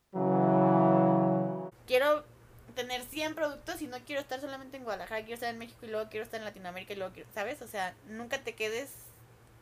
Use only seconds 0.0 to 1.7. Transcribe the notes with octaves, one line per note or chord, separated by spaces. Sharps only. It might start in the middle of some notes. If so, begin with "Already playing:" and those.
C#3 E3 F#3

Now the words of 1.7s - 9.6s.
Quiero tener 100 productos y no quiero estar solamente en Guadalajara, quiero estar en México y luego quiero estar en Latinoamérica y luego quiero, ¿sabes? O sea, nunca te quedes